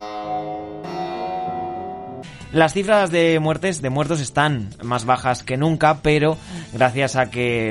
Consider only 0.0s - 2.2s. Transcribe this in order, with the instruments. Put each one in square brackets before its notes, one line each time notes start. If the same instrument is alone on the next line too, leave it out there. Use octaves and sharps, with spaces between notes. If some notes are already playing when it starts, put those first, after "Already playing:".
Already playing: [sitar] G#2 G#3
[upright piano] D#2
D#2
[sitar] F#2 F#3 [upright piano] F3
[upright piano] A#3
F2
G3
C3